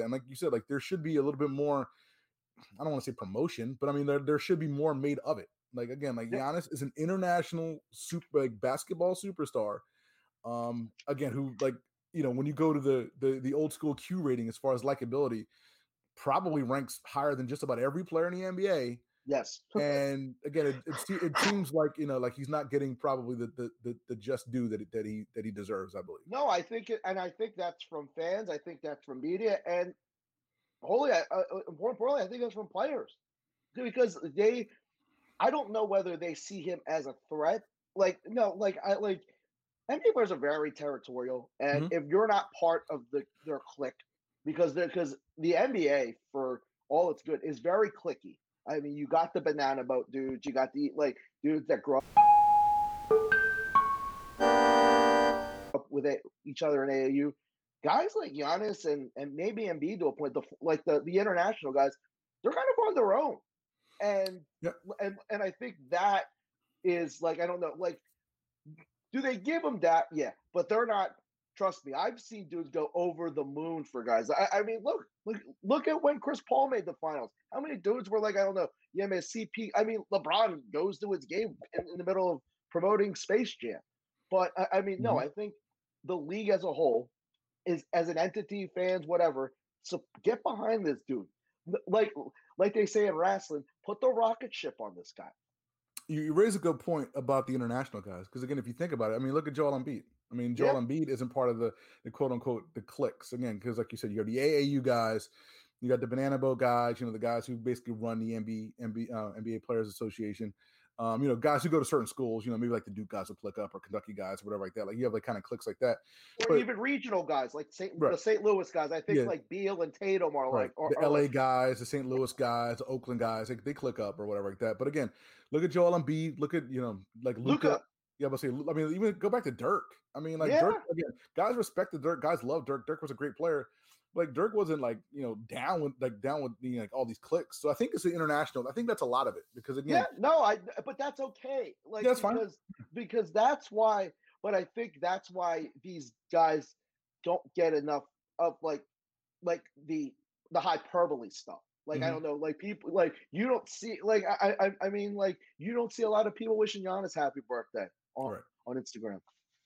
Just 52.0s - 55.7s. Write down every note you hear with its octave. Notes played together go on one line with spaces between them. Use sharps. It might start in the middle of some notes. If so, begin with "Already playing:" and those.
G#5
A4
G6
C#6
A#3 B3 D4 G4 G6